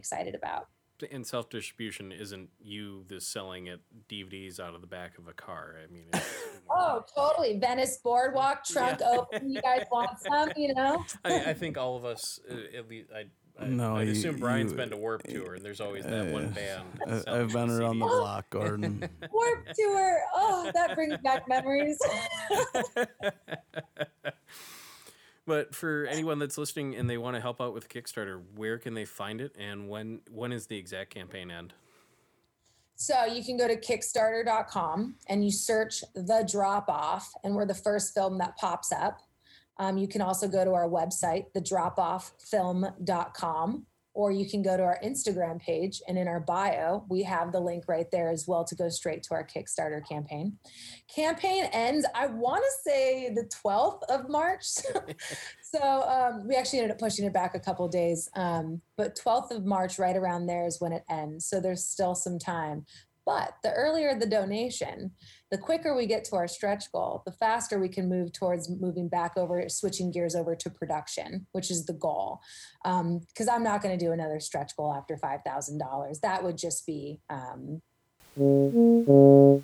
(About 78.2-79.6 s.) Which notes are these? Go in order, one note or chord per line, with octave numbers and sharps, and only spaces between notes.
C#3
A#3
C#3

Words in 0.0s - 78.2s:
excited about. And self distribution isn't you the selling it DVDs out of the back of a car. I mean, oh, totally. Venice Boardwalk trunk yeah. open. You guys want some? You know. I, I think all of us, uh, at least, I I, no, I assume Brian's you, been to Warped Tour, and there's always that uh, one band. I, have been around the block, Gordon. Warped Tour. Oh, that brings back memories. but for anyone that's listening and they want to help out with Kickstarter, where can they find it, and when when is the exact campaign end? So you can go to Kickstarter.com and you search the drop off, and we're the first film that pops up. Um, you can also go to our website, thedropofffilm.com, or you can go to our Instagram page. And in our bio, we have the link right there as well to go straight to our Kickstarter campaign. Campaign ends, I want to say the 12th of March. so um, we actually ended up pushing it back a couple days. Um, but 12th of March, right around there, is when it ends. So there's still some time. But the earlier the donation, the quicker we get to our stretch goal, the faster we can move towards moving back over, switching gears over to production, which is the goal. Because um, I'm not going to do another stretch goal after $5,000. That would just be um,